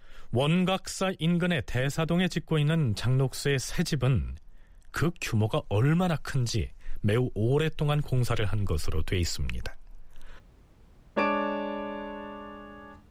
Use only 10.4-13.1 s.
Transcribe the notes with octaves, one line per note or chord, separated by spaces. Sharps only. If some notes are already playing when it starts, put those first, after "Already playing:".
G#3 D4 C#5 A5 D6 D7